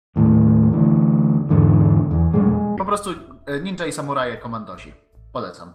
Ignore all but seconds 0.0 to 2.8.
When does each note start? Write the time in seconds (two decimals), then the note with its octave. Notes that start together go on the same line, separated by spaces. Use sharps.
0.16 D#2 A2
0.72 D2 E3
1.49 E2 G#2 D3
2.11 E2
2.34 F2 B2 G3 G#3
2.48 G#3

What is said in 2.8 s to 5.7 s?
po prostu e, ninja i samuraje komandosi. Polecam.